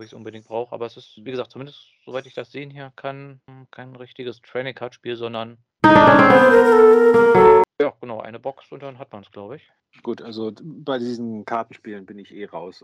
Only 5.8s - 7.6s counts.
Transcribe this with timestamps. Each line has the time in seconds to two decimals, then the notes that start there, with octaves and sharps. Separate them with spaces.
5.84 D#4
5.95 D4
6.07 C#4
6.19 C4
6.30 B3 C5
6.51 A#4
6.65 A#4
6.72 A4
6.93 A#4
7.14 A#3 A#4
7.34 F#3 A4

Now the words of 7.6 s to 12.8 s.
ja, genau, eine Box und dann hat man es, glaube ich. Gut, also bei diesen Kartenspielen bin ich eh raus.